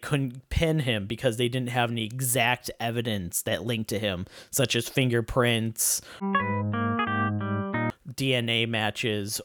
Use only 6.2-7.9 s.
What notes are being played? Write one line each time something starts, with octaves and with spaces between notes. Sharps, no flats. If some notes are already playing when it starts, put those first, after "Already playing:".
Already playing: G3
C#5
G#2 B4
A#3
G#4
G#2 G4
G3
A#2 D#4